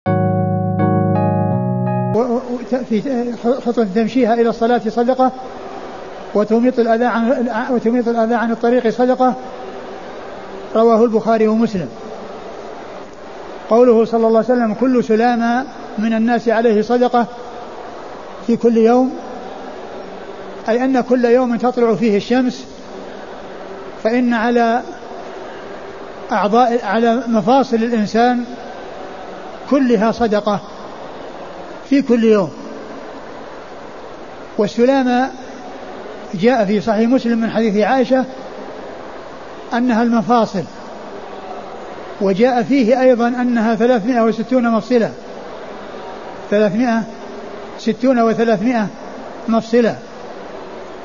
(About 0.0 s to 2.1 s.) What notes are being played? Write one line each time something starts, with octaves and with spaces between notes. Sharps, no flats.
G#2 D#3 F#3 C#5 F#5
G#2 D#3 F#3 C#5 F#5
D#5 G#5
B2 F#3
D#5 G#5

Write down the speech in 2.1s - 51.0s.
في خطوة تمشيها إلى الصلاة صدقة. وتميط الأذى عن وتميط الأذى عن الطريق صدقة. رواه البخاري ومسلم. قوله صلى الله عليه وسلم كل سلامة من الناس عليه صدقة في كل يوم. أي أن كل يوم تطلع فيه الشمس فإن على أعضاء على مفاصل الإنسان كلها صدقة في كل يوم. والسلامة جاء في صحيح مسلم من حديث عائشة أنها المفاصل وجاء فيه أيضا أنها ثلاثمائة وستون مفصلة ثلاثمائة ستون وثلاثمائة مفصلة.